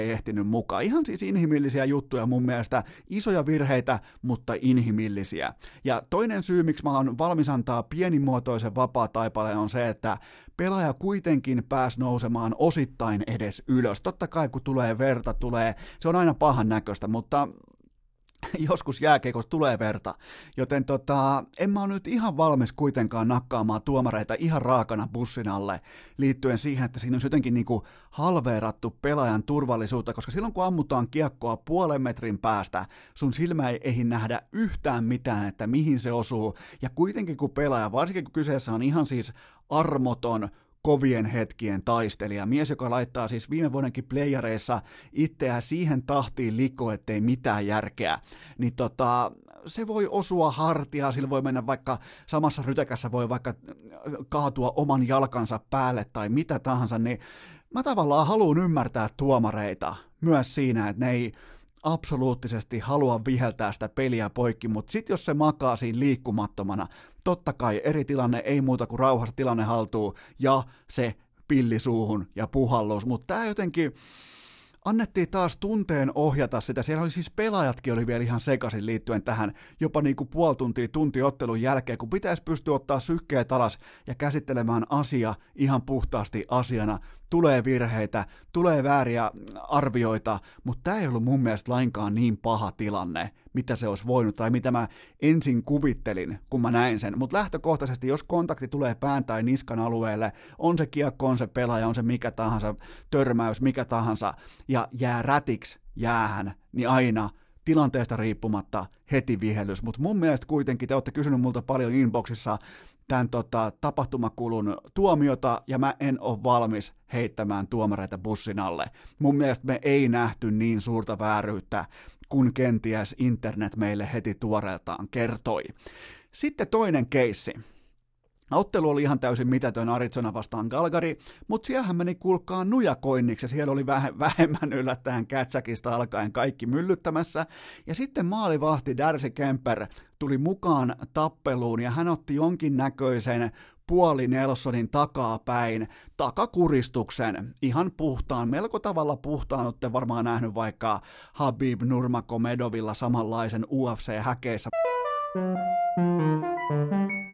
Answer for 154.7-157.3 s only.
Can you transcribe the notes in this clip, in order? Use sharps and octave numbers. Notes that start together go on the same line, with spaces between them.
E5
B4
D5
F#3
F5
F3
D#3
F4
B5
D3
G3
C#7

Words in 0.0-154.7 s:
ei ehtinyt mukaan. Ihan siis inhimillisiä juttuja mun mielestä, isoja virheitä, mutta inhimillisiä. Ja toinen syy, miksi mä oon valmis antaa pienimuotoisen vapaa taipaleen on se, että pelaaja kuitenkin pääsi nousemaan osittain edes ylös. Totta kai kun tulee verta, tulee, se on aina pahan näköistä, mutta joskus jääkeikossa tulee verta, joten tota, en mä ole nyt ihan valmis kuitenkaan nakkaamaan tuomareita ihan raakana bussin alle liittyen siihen, että siinä on jotenkin niinku halveerattu pelaajan turvallisuutta, koska silloin kun ammutaan kiekkoa puolen metrin päästä, sun silmä ei ehdi nähdä yhtään mitään, että mihin se osuu, ja kuitenkin kun pelaaja, varsinkin kun kyseessä on ihan siis armoton kovien hetkien taistelija, mies, joka laittaa siis viime vuodenkin playereissa itseään siihen tahtiin liko, ettei mitään järkeä, niin tota, se voi osua hartia, sillä voi mennä vaikka samassa rytekässä voi vaikka kaatua oman jalkansa päälle tai mitä tahansa, niin mä tavallaan haluan ymmärtää tuomareita myös siinä, että ne ei absoluuttisesti halua viheltää sitä peliä poikki, mutta sitten jos se makaa siinä liikkumattomana, totta kai eri tilanne ei muuta kuin rauhassa tilanne haltuu ja se pillisuuhun ja puhallus, mutta tämä jotenkin, annettiin taas tunteen ohjata sitä. Siellä oli siis pelaajatkin oli vielä ihan sekaisin liittyen tähän jopa niin kuin puoli tuntia tunti ottelun jälkeen, kun pitäisi pystyä ottaa sykkeet alas ja käsittelemään asia ihan puhtaasti asiana tulee virheitä, tulee vääriä arvioita, mutta tämä ei ollut mun mielestä lainkaan niin paha tilanne, mitä se olisi voinut, tai mitä mä ensin kuvittelin, kun mä näin sen. Mutta lähtökohtaisesti, jos kontakti tulee pään tai niskan alueelle, on se kiekko, on se pelaaja, on se mikä tahansa, törmäys, mikä tahansa, ja jää rätiksi jäähän, niin aina tilanteesta riippumatta heti vihellys, mutta mun mielestä kuitenkin te olette kysynyt multa paljon inboxissa tämän tota, tapahtumakulun tuomiota, ja mä en ole valmis heittämään tuomareita bussin alle. Mun mielestä me ei nähty niin suurta vääryyttä, kun kenties internet meille heti tuoreeltaan kertoi. Sitten toinen keissi. Ottelu oli ihan täysin mitätön Arizona vastaan Galgari, mutta siellähän meni kulkaa nujakoinniksi ja siellä oli väh- vähemmän yllättäen Kätsäkistä alkaen kaikki myllyttämässä. Ja sitten maalivahti Darcy Kemper tuli mukaan tappeluun ja hän otti jonkinnäköisen puoli Nelsonin takaa päin takakuristuksen, ihan puhtaan, melko tavalla puhtaan, olette varmaan nähnyt vaikka Habib Nurmagomedovilla samanlaisen UFC-häkeissä,